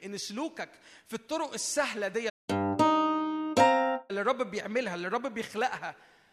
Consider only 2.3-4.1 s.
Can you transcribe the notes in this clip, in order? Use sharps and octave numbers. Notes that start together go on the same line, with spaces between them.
G2
D#4
C4 F5 G#5 A#5